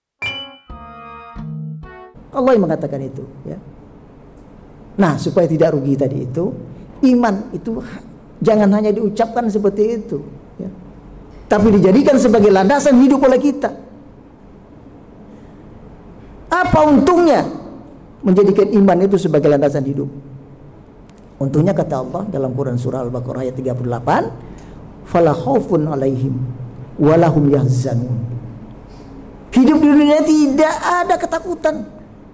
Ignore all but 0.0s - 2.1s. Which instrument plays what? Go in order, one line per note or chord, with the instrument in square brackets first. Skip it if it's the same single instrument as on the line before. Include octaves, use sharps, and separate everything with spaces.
[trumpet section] C4 C#4 [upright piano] D7 F#7
[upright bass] D2 [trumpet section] A#3 D#6
[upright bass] D#3 A3
[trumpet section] A3 F#4 [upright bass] B3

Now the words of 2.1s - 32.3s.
Allah yang mengatakan itu ya. Nah supaya tidak rugi tadi itu iman itu jangan hanya diucapkan seperti itu. Tapi dijadikan sebagai landasan hidup oleh kita apa untungnya menjadikan iman itu sebagai landasan hidup. Untungnya kata Allah dalam Quran surah Al-Baqarah ayat 38, "Fala khaufun 'alaihim wa lahum yahzanun." Hidup di dunia tidak ada ketakutan.